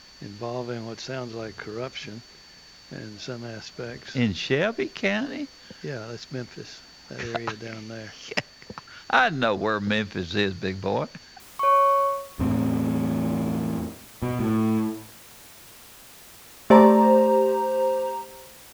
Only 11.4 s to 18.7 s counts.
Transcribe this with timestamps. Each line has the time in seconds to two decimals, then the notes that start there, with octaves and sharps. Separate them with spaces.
11.59 C#5 C#6
12.39 E2 A2 C4
14.22 B2
14.40 A2
16.70 A3 G4 C5 D5 A#5